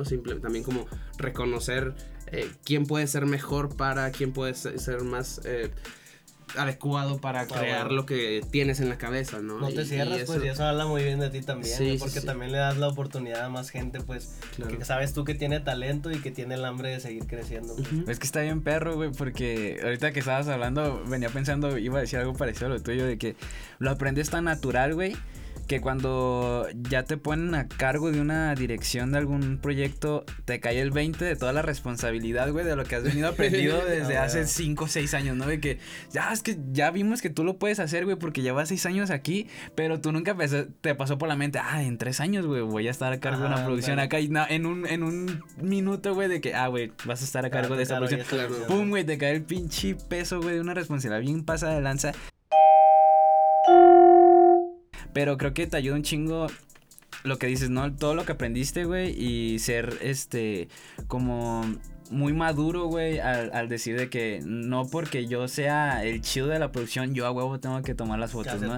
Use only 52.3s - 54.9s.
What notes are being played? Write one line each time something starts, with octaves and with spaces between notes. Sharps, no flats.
D#5 G5
F4 F5 F#5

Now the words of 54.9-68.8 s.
Pero creo que te ayuda un chingo lo que dices, ¿no? Todo lo que aprendiste, güey, y ser, este, como muy maduro, güey, al, al decir de que no porque yo sea el chido de la producción, yo a huevo tengo que tomar las fotos, ¿no?